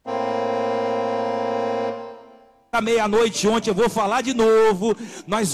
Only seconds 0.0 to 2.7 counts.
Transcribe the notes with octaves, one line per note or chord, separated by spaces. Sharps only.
A2 A#3 C4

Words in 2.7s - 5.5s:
a meia-noite ontem. Eu vou falar de novo. Nós